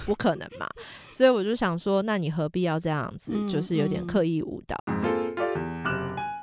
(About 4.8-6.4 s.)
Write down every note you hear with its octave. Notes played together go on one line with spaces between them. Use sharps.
F2 G#2
A#3 C4 F4 G#4 A4
F4 G4 A4 D5 F5
E2
F#1 C3 D6 F6 F#6 E7
G#5